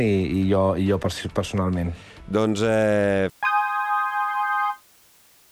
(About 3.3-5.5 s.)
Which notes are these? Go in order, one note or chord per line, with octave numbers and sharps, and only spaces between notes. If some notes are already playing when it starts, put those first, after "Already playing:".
G#5 C6 D#6 G6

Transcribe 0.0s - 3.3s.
i, i, jo, i jo personalment. Doncs eh,